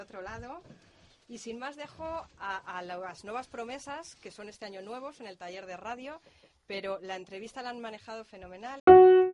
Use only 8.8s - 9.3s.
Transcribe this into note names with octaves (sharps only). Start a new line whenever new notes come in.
F#4